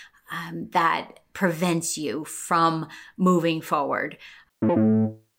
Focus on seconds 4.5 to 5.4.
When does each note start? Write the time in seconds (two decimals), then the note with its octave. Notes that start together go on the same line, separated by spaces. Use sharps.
4.62 A2
4.69 F3
4.76 A2